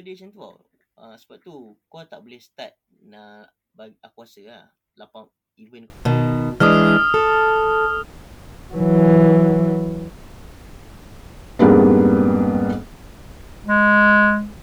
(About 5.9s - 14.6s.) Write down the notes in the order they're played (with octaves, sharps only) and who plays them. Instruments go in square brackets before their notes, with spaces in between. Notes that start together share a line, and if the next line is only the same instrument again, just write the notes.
[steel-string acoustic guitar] B2 D#3
[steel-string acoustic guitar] E3 G#3 D4 [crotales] D#6 F6
[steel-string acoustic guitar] A4
[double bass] E3 F#3
[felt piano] F2 G#2 G3 A#3 B3 D4
[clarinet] G#3